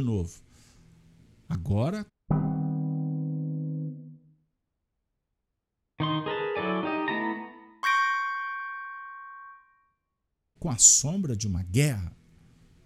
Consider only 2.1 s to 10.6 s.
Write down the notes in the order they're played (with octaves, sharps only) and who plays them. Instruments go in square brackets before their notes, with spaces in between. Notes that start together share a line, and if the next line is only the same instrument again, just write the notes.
[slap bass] D#3 G3 B3 C4
[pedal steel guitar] D#3 D#4 C6
G#4 A#4 B4 A5
F#3 E4 A4 D5 G#5
D#4 G4 D#5
A3 B3 E4 A5 A#5
[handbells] C6 C#6 G6 A#6 D7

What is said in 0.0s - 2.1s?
novo. Agora